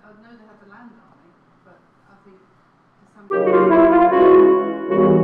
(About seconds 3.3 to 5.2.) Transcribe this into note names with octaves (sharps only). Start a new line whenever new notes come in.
D#2 C#3 F#3 G4
F#4
F4
E4
F4
C#3 E3 G#3 C#4 E4 F#4
D#2 C#3 E3 G3 B3 F#4